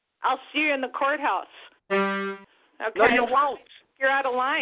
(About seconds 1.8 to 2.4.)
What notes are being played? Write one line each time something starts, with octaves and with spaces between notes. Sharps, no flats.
G3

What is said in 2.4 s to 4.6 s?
Okay. no, you won't. You're out of line.